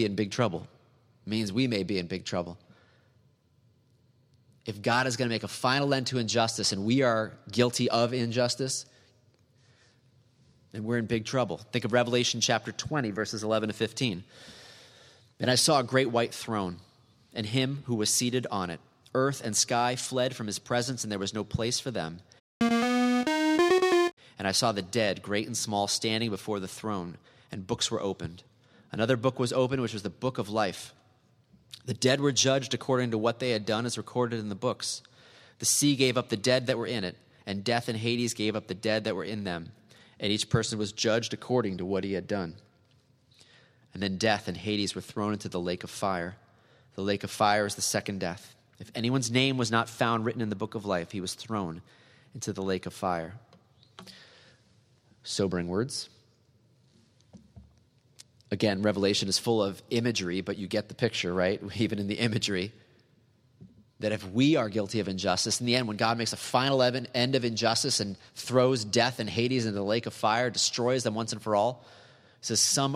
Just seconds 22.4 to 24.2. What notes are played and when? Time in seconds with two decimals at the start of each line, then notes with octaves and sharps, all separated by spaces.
22.61 A#3
22.72 A#3
22.82 B3
23.27 D#4
23.59 F4
23.70 F#4
23.82 F#4
23.92 F4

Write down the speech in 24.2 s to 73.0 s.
And I saw the dead, great and small, standing before the throne, and books were opened. Another book was opened, which was the book of life. The dead were judged according to what they had done, as recorded in the books. The sea gave up the dead that were in it, and death and Hades gave up the dead that were in them. And each person was judged according to what he had done. And then death and Hades were thrown into the lake of fire. The lake of fire is the second death. If anyone's name was not found written in the book of life, he was thrown into the lake of fire. Sobering words. Again, Revelation is full of imagery, but you get the picture, right? Even in the imagery. That if we are guilty of injustice, in the end, when God makes a final end of injustice and throws death and Hades into the lake of fire, destroys them once and for all, says some